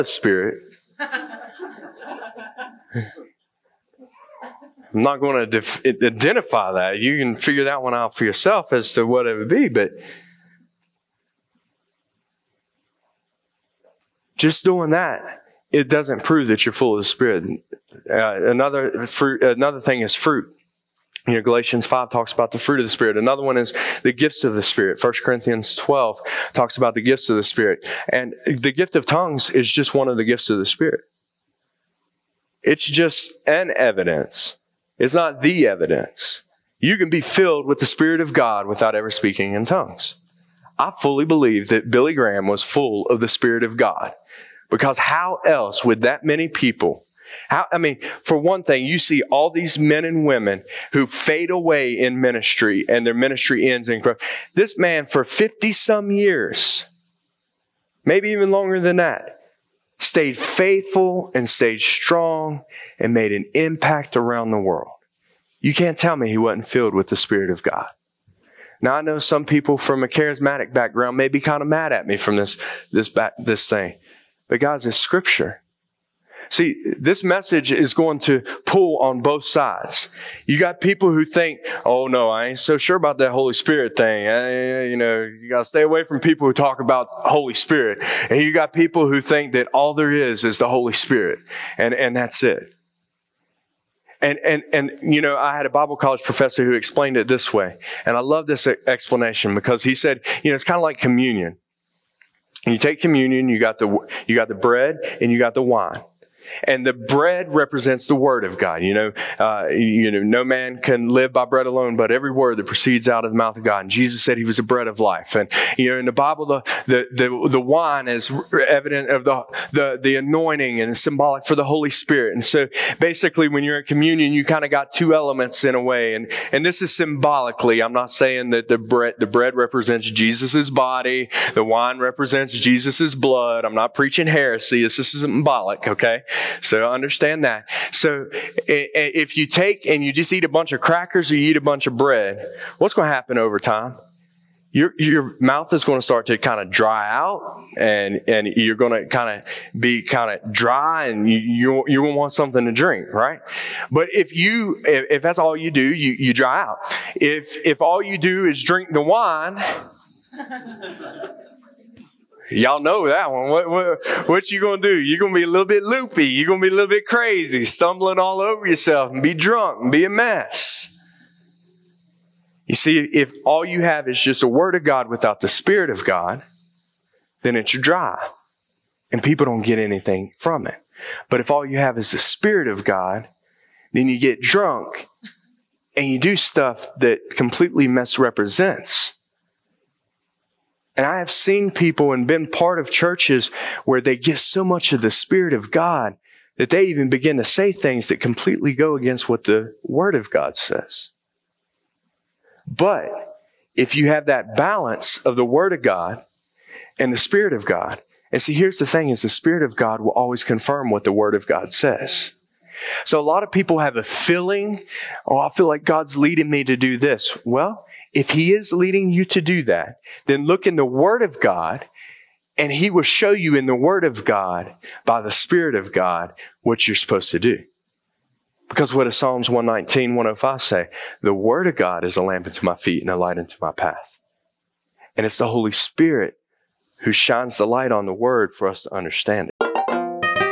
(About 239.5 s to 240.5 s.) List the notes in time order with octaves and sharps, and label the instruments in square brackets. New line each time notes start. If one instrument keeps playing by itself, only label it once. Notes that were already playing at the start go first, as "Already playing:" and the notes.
[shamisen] E4 A#4
G5 A#5
F3 B3 C5
[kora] D#5
G4 D#5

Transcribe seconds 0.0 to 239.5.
a Spirit. I'm not going to def- identify that. You can figure that one out for yourself as to what it would be, but just doing that, it doesn't prove that you're full of the Spirit. Uh, another fruit, another thing is fruit. You know, Galatians 5 talks about the fruit of the Spirit. Another one is the gifts of the Spirit. 1 Corinthians 12 talks about the gifts of the Spirit. And the gift of tongues is just one of the gifts of the Spirit. It's just an evidence it's not the evidence. You can be filled with the Spirit of God without ever speaking in tongues. I fully believe that Billy Graham was full of the Spirit of God. Because how else would that many people how, I mean, for one thing, you see all these men and women who fade away in ministry and their ministry ends in growth. This man, for 50 some years, maybe even longer than that, stayed faithful and stayed strong and made an impact around the world. You can't tell me he wasn't filled with the Spirit of God. Now I know some people from a charismatic background may be kind of mad at me from this this this thing, but guys, it's Scripture. See, this message is going to pull on both sides. You got people who think, oh no, I ain't so sure about that Holy Spirit thing. Uh, I, you know, you got to stay away from people who talk about Holy Spirit. And you got people who think that all there is is the Holy Spirit. And, and that's it. And, and, and, you know, I had a Bible college professor who explained it this way. And I love this explanation because he said, you know, it's kind of like communion. You take communion, you got the, you got the bread and you got the wine. And the bread represents the word of God. You know, uh, you know, no man can live by bread alone, but every word that proceeds out of the mouth of God. And Jesus said he was the bread of life. And, you know, in the Bible, the, the, the, the wine is evident of the, the, the anointing and symbolic for the Holy Spirit. And so basically, when you're in communion, you kind of got two elements in a way. And, and this is symbolically. I'm not saying that the bread, the bread represents Jesus' body. The wine represents Jesus' blood. I'm not preaching heresy. This is symbolic, okay? So understand that. So if you take and you just eat a bunch of crackers or you eat a bunch of bread, what's going to happen over time? Your, your mouth is going to start to kind of dry out and, and you're going to kind of be kind of dry and you, you, going to want something to drink, right? But if you, if that's all you do, you, you dry out. If, if all you do is drink the wine, Y'all know that one. What, what, what you gonna do? You're gonna be a little bit loopy. You're gonna be a little bit crazy, stumbling all over yourself and be drunk and be a mess. You see, if all you have is just a word of God without the Spirit of God, then it's dry. And people don't get anything from it. But if all you have is the Spirit of God, then you get drunk and you do stuff that completely misrepresents And I have seen people and been part of churches where they get so much of the Spirit of God that they even begin to say things that completely go against what the Word of God says. But if you have that balance of the Word of God and the Spirit of God, and see, here's the thing is the Spirit of God will always confirm what the Word of God says. So a lot of people have a feeling, oh, I feel like God's leading me to do this. Well, if He is leading you to do that, then look in the Word of God and He will show you in the Word of God by the Spirit of God what you're supposed to do. Because what does Psalms 119, 105 say? The Word of God is a lamp unto my feet and a light unto my path. And it's the Holy Spirit who shines the light on the Word for us to understand